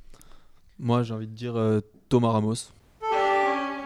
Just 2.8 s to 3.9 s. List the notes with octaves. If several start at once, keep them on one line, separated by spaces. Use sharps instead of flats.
A4
D4 G4
C#4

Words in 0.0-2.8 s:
Moi, j'ai envie de dire Thomas Ramos.